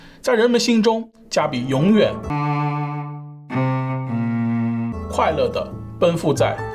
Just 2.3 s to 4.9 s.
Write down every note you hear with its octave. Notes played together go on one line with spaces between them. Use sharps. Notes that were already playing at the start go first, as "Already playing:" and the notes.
Already playing: D3
C3
A#2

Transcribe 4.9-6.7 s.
快乐地奔赴在